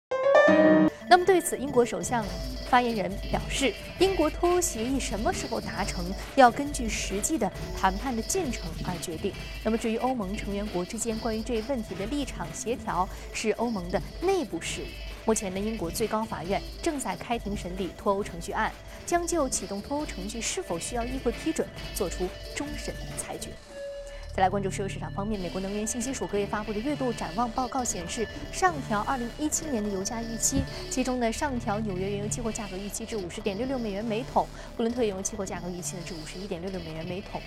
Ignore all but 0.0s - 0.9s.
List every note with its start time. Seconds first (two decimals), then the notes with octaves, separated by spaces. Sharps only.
0.11 C5
0.23 C#5
0.35 D5
0.47 G2 D#4 D#5
0.64 D#3 F#3